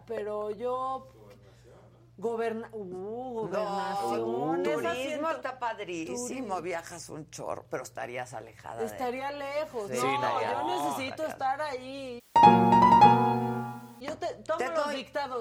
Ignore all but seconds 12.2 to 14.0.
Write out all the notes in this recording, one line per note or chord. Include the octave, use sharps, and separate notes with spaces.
A#5
A#2 F#3 A#3 G#5
A#5
B5
A#5
B2 A#3 G#5